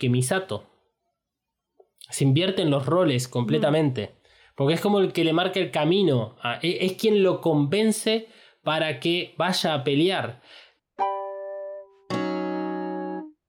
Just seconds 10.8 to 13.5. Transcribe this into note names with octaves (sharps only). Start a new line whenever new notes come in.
G4 D5 G5 B5
F#3 C#4 D#4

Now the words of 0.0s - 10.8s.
que Misato. Se invierten los roles completamente. Porque es como el que le marca el camino. a- e- es quien lo convence para que vaya a pelear.